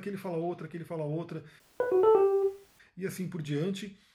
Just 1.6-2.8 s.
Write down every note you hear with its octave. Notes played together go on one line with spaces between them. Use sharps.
B4
F#4
A4
G4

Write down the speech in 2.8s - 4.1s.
e assim por diante.